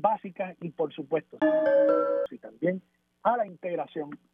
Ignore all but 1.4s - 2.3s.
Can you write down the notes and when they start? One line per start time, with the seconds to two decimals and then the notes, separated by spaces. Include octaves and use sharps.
1.42 D#4 D#5
1.66 C#5
1.89 B4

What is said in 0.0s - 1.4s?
básicas y por supuesto,